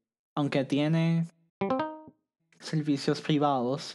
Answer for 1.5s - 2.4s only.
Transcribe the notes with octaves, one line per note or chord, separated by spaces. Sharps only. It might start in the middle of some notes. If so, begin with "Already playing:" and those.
G3
C4
D#4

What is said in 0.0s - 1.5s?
aunque tiene